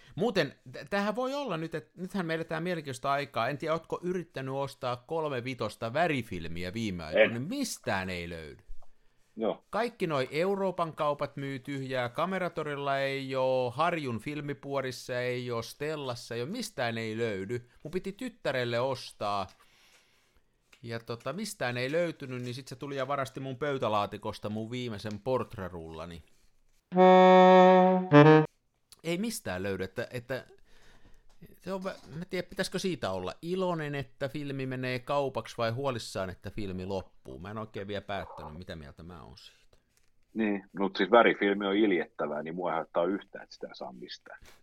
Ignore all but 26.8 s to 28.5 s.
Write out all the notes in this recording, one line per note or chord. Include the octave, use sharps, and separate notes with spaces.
F#3
D3
D#3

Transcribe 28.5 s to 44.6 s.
Ei mistään löydy, että, että se on, mä tiedän, pitäisikö siitä olla iloinen, että filmi menee kaupaksi vai huolissaan, että filmi loppuu. Mä en oikein vielä päättänyt, mitä mieltä mä oon siitä. Niin. Mutta siis värifilmi on iljettävää, niin mua ei haittaa yhtään, että sitä ei saa mistään.